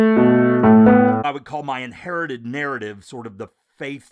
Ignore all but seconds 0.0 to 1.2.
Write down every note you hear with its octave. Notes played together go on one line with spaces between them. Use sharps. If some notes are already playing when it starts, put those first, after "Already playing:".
Already playing: A3
B2
A2 A3
B3